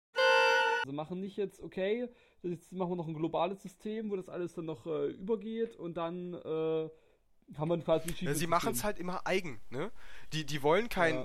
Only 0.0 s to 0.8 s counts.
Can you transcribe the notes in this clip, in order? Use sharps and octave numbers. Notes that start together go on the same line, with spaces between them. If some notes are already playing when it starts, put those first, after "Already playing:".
A#4 C5 A5 F#6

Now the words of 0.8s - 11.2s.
Sie machen nicht jetzt, okay, jetzt machen wir noch ein globales System, wo das alles dann noch äh, übergeht und dann äh, haben wir quasi ein Ja, sie machen es halt immer eigen, ne? Die, die wollen kein, Ja.